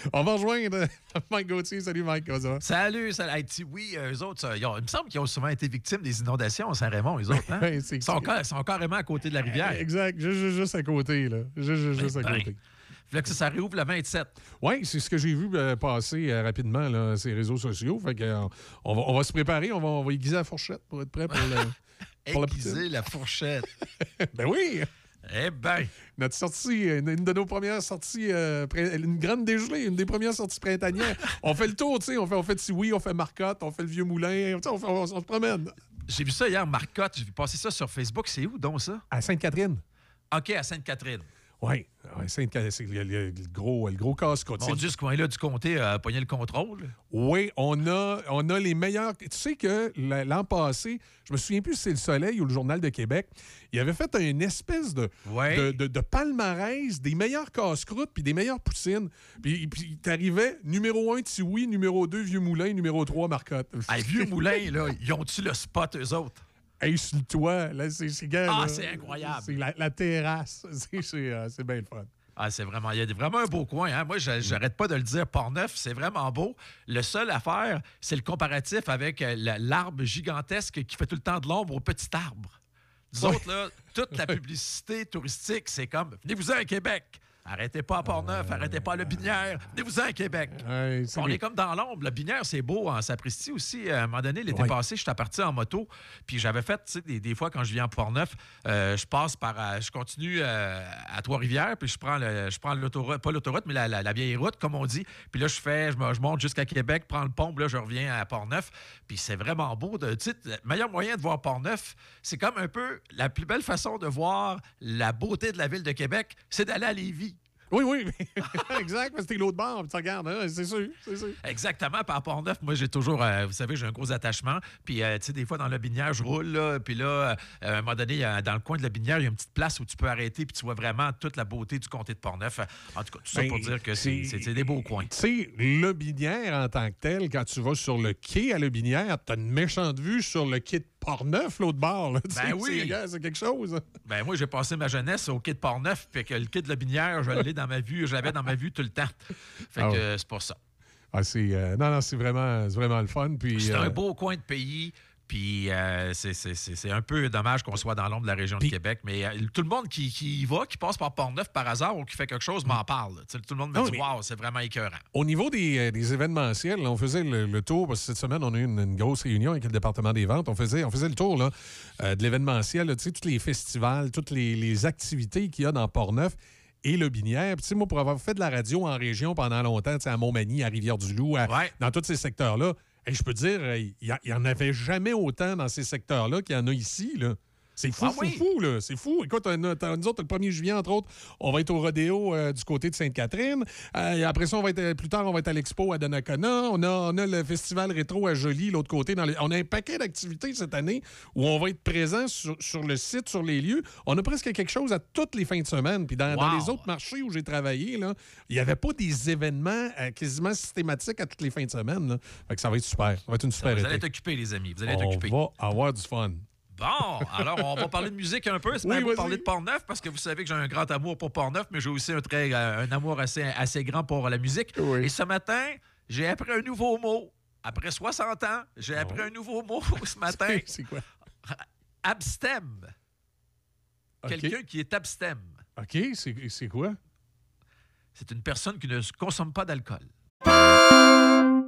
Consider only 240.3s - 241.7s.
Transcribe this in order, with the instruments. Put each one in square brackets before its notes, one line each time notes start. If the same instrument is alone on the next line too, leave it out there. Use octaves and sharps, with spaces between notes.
[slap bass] E2 [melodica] E4 [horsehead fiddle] C5 [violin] D6 F6
[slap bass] C4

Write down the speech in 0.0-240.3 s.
On va rejoindre euh, Mike Gauthier. Salut Mike, comment ça va? Salut, salut. Hey, oui, eux autres, ça, ils ont- il me semble qu'ils ont souvent été victimes des inondations Saint-Raymond, eux autres. Hein? Ils, sont, sont carrément à côté de la rivière. Exact, juste, juste- à côté. Là. Juste, juste- juste à Ben, côté. Fait que ça, ça réouvre le 27. Oui, c'est ce que j'ai vu euh, passer euh, rapidement là, ces réseaux sociaux. Fait que, euh, on, va, on va se préparer, on va, on va aiguiser la fourchette pour être prêt pour, le, pour la Aiguiser poutine. la fourchette. ben oui! Eh ben! Notre sortie, une, une de nos premières sorties, euh, une grande dégelée, une des premières sorties printanières. on fait le tour, tu sais, on fait, on fait Tiwi, on fait Marcotte, on fait le Vieux Moulin, on, fait- on- on se promène. J'ai vu ça hier, Marcotte. J'ai vu passer ça sur Facebook. C'est où donc ça? À Sainte-Catherine. OK, à Sainte-Catherine. Oui, ouais, c'est le, gros, le gros casse-croûte. Mon Dieu, ce coin-là du comté a pogné le contrôle. Oui, on a, on a les meilleurs. Tu sais que la- l'an passé, je me souviens plus si c'est le Soleil ou le Journal de Québec, il avait fait une espèce de, de, de- de palmarès des meilleurs casse-croûtes puis des meilleures poutines. Puis, puis t'arrivais numéro 1 Tiwi, numéro 2 Vieux Moulin, numéro 3 Marcotte. Hey, vieux moulin, là, ils ont-tu le spot, eux autres? Hey, sur le toit, là, c'est Ah, c'est incroyable. C'est la, la terrasse. C'est euh, c'est bien le fun. Ah, c'est vraiment, il y a vraiment un beau coin. Hein? Moi, j'arrête pas de le dire. Port-Neuf, c'est vraiment beau. Le seul à faire, c'est le comparatif avec euh, la- l'arbre gigantesque qui fait tout le temps de l'ombre au petit arbre. Nous Ouais. autres, là, toute la publicité touristique, c'est comme venez-vous-en à Québec. Arrêtez pas à Port-Neuf, arrêtez pas à Le Binière, venez-vous-en à Québec. On est comme dans l'ombre. Le Binière, c'est beau en sapristi aussi. À un moment donné, l'été Ouais. passé, j'étais parti en moto, puis j'avais fait, tu sais, des, des fois, quand je viens à Port-Neuf, euh, je passe par, euh, je continue euh, à Trois-Rivières, puis je prends le, je prends l'autoroute, pas l'autoroute, mais la, la- la vieille route, comme on dit. Puis là, je fais, je, me- je monte jusqu'à Québec, prends le pont, puis là, je reviens à Port-Neuf. Puis c'est vraiment beau. De, tu sais, le meilleur moyen de voir Port-Neuf, c'est comme un peu la plus belle façon de voir la beauté de la ville de Québec, c'est d'aller à Lévis. Oui, oui, exact, parce que t'es l'autre bord, puis tu regardes, hein, c'est sûr, c'est sûr. Exactement. Par rapport neuf, moi, j'ai toujours, euh, vous savez, j'ai un gros attachement. Puis, euh, tu sais, des fois, dans le binière, je roule, là. Puis là, euh, à un moment donné, dans le coin de la binière, il y a une petite place où tu peux arrêter, puis tu vois vraiment toute la beauté du comté de Portneuf. En tout cas, tout ça Ben, pour dire que c'est des beaux coins. Tu sais, Le Binière en tant que tel, quand tu vas sur le quai à Le Binière, t'as une méchante vue sur le quai de Portneuf, l'autre bord. là. Ben oui. c'est- quelque chose. Ben moi, j'ai passé ma jeunesse au quai de Portneuf, puis que le quai de la binière, je l'ai dans ma vue, je l'avais dans ma vue tout le temps. Fait Ah que ouais. euh, c'est pour ça. Ah, c'est, euh, non, non, c'est vraiment, c'est vraiment le fun. Puis, C'est euh, un beau coin de pays. Puis euh, c'est- un peu dommage qu'on soit dans l'ombre de la région de Québec. Mais euh, tout le monde qui, qui y va, qui passe par Port-Neuf par hasard ou qui fait quelque chose, m'en parle. Tout le monde me Non, dit Waouh, c'est vraiment écœurant. Au niveau des, euh, des événementiels, là, on faisait le, le tour, parce que cette semaine, on a eu une, une grosse réunion avec le département des ventes. On faisait, on faisait le tour là, euh, de l'événementiel, tous les festivals, toutes les, les activités qu'il y a dans Port-Neuf et le Binière. Puis, moi, pour avoir fait de la radio en région pendant longtemps, à Montmagny, à Rivière-du-Loup, dans tous ces secteurs-là, et je peux dire, il n'y en avait jamais autant dans ces secteurs-là qu'il y en a ici. Là. C'est fou, Ah fou, oui? fou, là. C'est fou. Écoute, on nous autres, le 1er juillet, entre autres, on va être au rodéo euh, du côté de Sainte-Catherine. Euh, et après ça, on va être, plus tard, on va être à l'expo à Donnacona. On a, on a le festival rétro à Joly, l'autre côté. Dans les- on a un paquet d'activités cette année où on va être présent sur, sur le site, sur les lieux. On a presque quelque chose à toutes les fins de semaine. Puis dans, les autres marchés où j'ai travaillé, là, il n'y avait pas des événements euh, quasiment systématiques à toutes les fins de semaine. là. Fait que ça va être super. Ça va être une super Vous allez être occupés, les amis. Vous allez être On occupés. va avoir du fun. Bon, alors on va parler de musique un peu. C'est Oui, vas-y. parler de Port-Neuf parce que vous savez que j'ai un grand amour pour Port-Neuf, mais j'ai aussi un, très, euh, un amour assez, assez grand pour la musique. Et ce matin, j'ai appris un nouveau mot. Après 60 ans, j'ai appris un nouveau mot ce matin. C'est quoi? Abstem. Quelqu'un qui est abstem. OK, c'est c'est quoi? C'est une personne qui ne consomme pas d'alcool.